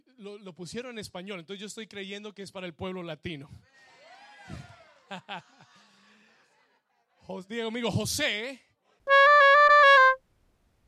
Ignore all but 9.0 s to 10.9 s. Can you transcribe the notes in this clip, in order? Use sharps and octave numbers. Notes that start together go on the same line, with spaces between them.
C#5
D5
C#5
D5
D5
C#5
C5